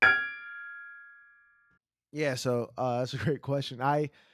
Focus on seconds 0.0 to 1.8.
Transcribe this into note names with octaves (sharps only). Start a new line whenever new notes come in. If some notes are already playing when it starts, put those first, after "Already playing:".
F6 G#6 D7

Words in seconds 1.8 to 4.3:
Yeah so uh, that's a great question. I